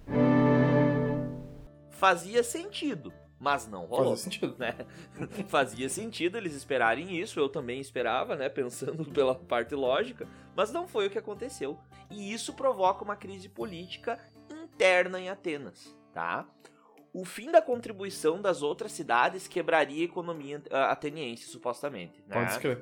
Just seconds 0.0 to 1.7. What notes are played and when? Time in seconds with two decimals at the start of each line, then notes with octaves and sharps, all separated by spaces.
0.10 C3 E3 B3 D4 A4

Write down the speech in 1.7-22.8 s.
Fazia sentido, mas não rolou. Fazia sentido. Né? Fazia sentido eles esperarem isso, eu também esperava, né? Pensando pela parte lógica, mas não foi o que aconteceu. E isso provoca uma crise política interna em Atenas, tá? O fim da contribuição das outras cidades quebraria a economia ah, ateniense, supostamente. Né? Pode escrever.